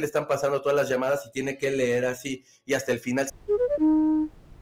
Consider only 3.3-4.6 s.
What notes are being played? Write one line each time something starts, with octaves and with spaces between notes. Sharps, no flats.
G#4
B4
D5
D#4